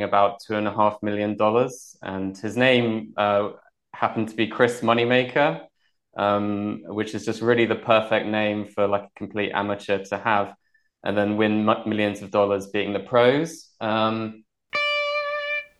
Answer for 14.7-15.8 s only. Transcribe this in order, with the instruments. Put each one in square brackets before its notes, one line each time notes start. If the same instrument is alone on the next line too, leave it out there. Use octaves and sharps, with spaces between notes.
[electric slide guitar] D5